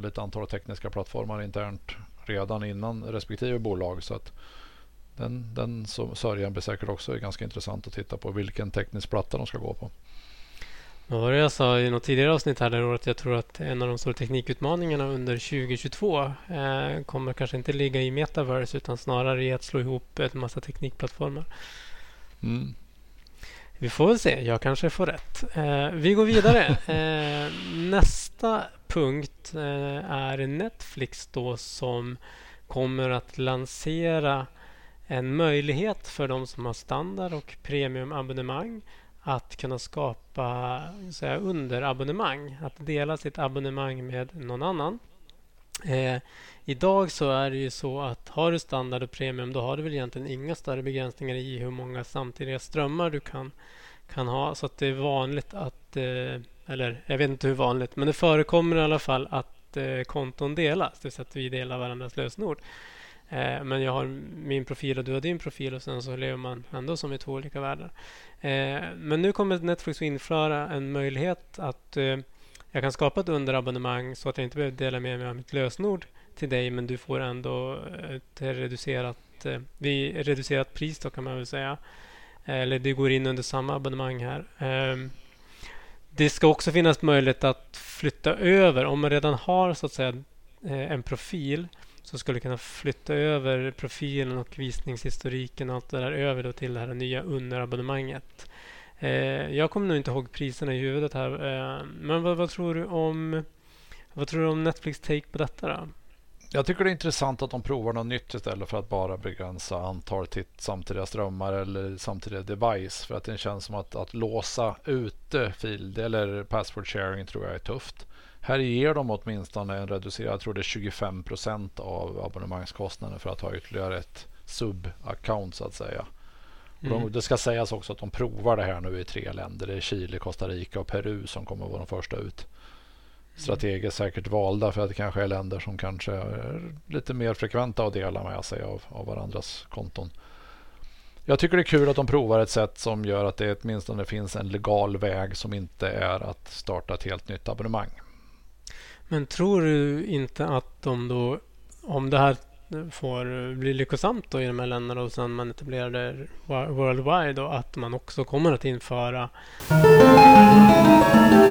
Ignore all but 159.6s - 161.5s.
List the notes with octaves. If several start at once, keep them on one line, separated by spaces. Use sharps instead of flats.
D#3
A4
C4
G#5
G#3
D3
E4
D#4
C#5
A3
G4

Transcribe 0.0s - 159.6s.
ett antal tekniska plattformar internt redan innan respektive bolag. Så att den, den sörjan blir säkert också ganska intressant att titta på vilken teknisk platta de ska gå på. Vad var det jag sa i något tidigare avsnitt här där att jag tror att en av de stora teknikutmaningarna under 2022 eh, kommer kanske inte ligga i metaverse utan snarare i att slå ihop en massa teknikplattformar. Mm. Vi får väl se. Jag kanske får rätt. Eh, vi går vidare. eh, nästa punkt eh, är Netflix då som kommer att lansera en möjlighet för de som har standard och premiumabonnemang att kunna skapa underabonnemang. Att dela sitt abonnemang med någon annan. Eh, idag så är det ju så att har du standard och premium då har du väl egentligen inga större begränsningar i hur många samtidiga strömmar du kan, kan ha. Så att det är vanligt att, eh, eller jag vet inte hur vanligt, men det förekommer i alla fall att eh, konton delas. Det vill säga att vi delar varandras lösenord. Eh, men jag har min profil och du har din profil och sen så lever man ändå som i två olika världar. Eh, men nu kommer Netflix att införa en möjlighet att eh, jag kan skapa ett underabonnemang så att jag inte behöver dela med mig av mitt lösenord till dig men du får ändå ett reducerat, eh, vid reducerat pris då kan man väl säga. Eller det går in under samma abonnemang här. Ehm, det ska också finnas möjlighet att flytta över om man redan har så att säga eh, en profil så skulle kunna flytta över profilen och visningshistoriken och allt det där över då till det här nya underabonnemanget. Eh, jag kommer nog inte ihåg priserna i huvudet här. Eh, men vad, vad, tror du om vad tror du om Netflix take på detta då? Jag tycker det är intressant att de provar något nytt istället för att bara begränsa antalet samtidiga strömmar eller samtidiga device. För att det känns som att, att låsa ute fil eller password sharing tror jag är tufft. Här ger de åtminstone en reducerad, jag tror det är 25 procent av abonnemangskostnaden för att ha ytterligare ett sub-account så att säga. Mm. De, det ska sägas också att de provar det här nu i tre länder. Det är Chile, Costa Rica och Peru som kommer att vara de första ut. Strategiskt säkert valda för att det kanske är länder som kanske är lite mer frekventa att dela med sig av, av varandras konton. Jag tycker det är kul att de provar ett sätt som gör att det åtminstone finns en legal väg som inte är att starta ett helt nytt abonnemang. Men tror du inte att de då, om det här får bli lyckosamt då i de här länderna och sen man etablerar det worldwide och att man också kommer att införa